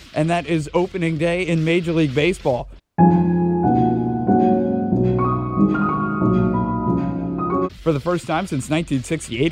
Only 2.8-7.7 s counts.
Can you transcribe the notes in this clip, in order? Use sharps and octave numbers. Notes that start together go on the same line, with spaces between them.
F2 F3 G#3 D#4 G#5
C#2 B2 A#3 D#4 F#5
G#2 F#3 A#3 C#4 F#5
B1 B2 F#3
C#6
D#6
G#1 G#2 D#3 G#3
F6
D#6
C#6
B1 A#2 F#3
B5
C#2 C#3 F3
D#6
F#3 C#4 C#6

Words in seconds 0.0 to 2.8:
and that is opening day in Major League Baseball.